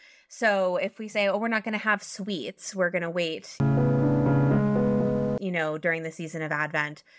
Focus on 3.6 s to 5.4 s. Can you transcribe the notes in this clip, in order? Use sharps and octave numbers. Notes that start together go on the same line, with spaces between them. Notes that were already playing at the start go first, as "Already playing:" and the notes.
Already playing: A2 C#3
B3
D4
C#3
G#3
B3
G#3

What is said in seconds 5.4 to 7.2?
you know, during the season of Advent,